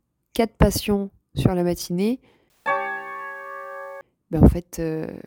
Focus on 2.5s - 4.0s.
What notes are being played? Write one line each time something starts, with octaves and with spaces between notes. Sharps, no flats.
G4 C#5 A5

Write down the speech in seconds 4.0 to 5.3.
ben en fait, euh,